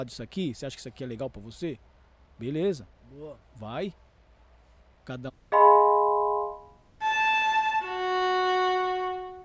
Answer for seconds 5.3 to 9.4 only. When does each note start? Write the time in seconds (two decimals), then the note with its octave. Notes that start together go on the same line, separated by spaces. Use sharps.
5.52 G#4 D#5 F5 G#5 B5 C6
7.03 A5
7.85 F#4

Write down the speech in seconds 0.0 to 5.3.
disso aqui? Você acha que isso aqui é legal pra você? Beleza, Boa. vai. Cada